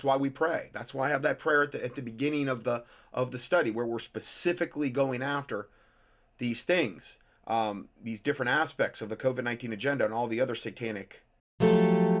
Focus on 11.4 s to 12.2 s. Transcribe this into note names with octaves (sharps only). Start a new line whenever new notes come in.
F3 F#3 A3 G4 A4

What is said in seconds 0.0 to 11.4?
why we pray. That's why I have that prayer at the, at the beginning of the of the study where we're specifically going after these things, um, these different aspects of the COVID 19 agenda and all the other satanic